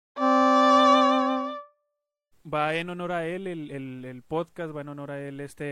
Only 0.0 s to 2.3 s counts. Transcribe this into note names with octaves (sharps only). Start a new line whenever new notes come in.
C4 D5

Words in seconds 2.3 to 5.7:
va en honor a él el, el, el, podcast, va en honor a él este